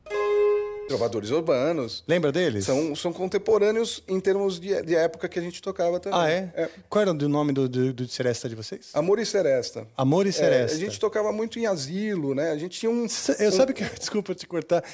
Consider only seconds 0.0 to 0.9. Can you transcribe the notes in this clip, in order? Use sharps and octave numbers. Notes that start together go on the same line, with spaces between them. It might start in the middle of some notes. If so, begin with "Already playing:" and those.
G#4 C5 D#5